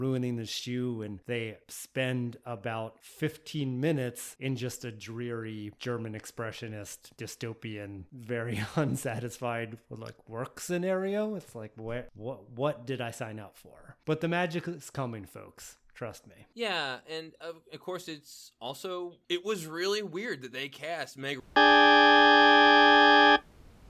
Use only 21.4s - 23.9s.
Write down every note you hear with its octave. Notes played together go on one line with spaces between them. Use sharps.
D4 G#4 G5 G#5